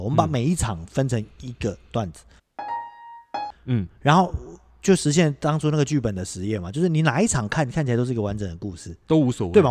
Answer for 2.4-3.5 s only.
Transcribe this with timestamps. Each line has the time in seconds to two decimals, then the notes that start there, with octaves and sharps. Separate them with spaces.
2.59 G#5
2.68 A#5
3.34 G#5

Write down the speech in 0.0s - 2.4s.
我们把嗯每一场分成一个段子，